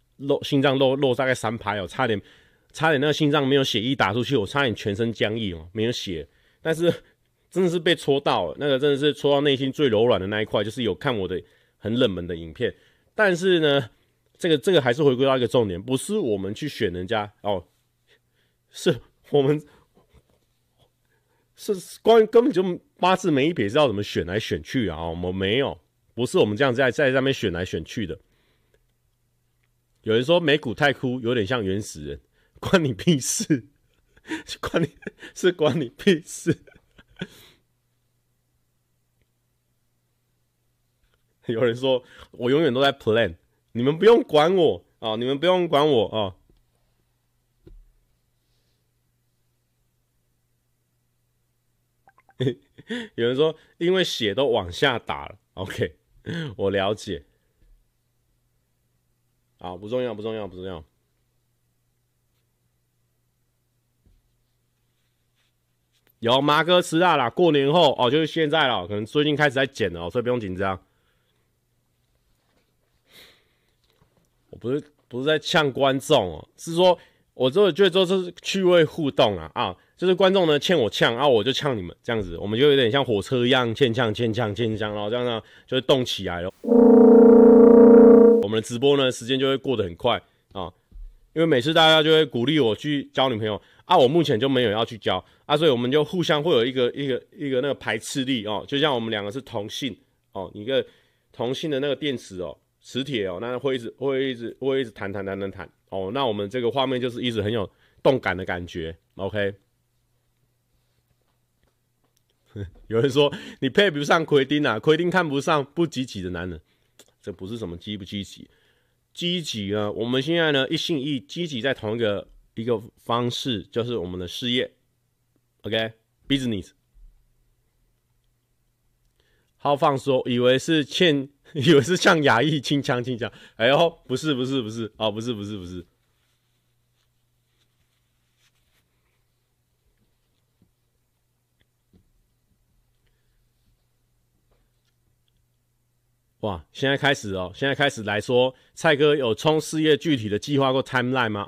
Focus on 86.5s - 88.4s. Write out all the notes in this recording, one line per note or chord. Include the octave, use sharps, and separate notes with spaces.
A3 B3 C#4 A4 A#4